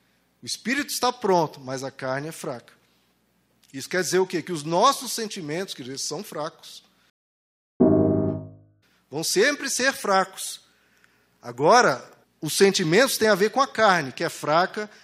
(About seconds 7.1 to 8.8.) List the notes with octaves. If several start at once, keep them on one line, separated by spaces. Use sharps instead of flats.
G#1 F#2 D#3 G3